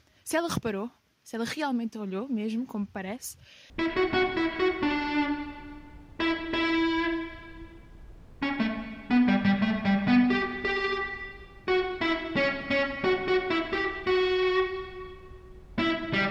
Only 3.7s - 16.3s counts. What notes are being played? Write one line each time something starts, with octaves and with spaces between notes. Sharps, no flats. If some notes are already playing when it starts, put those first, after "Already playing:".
E4
F#4
F#4
E4
F#4
D4
E4
E4
C#4
A3
B3
G3
G3
A3
G3
B3
G4
G4
F#4
E4
C#4
C#4
F#4
F#4
E4
G4
F#4
E4
G3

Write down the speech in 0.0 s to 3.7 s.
Se ela reparou, se ela realmente olhou, mesmo, como parece,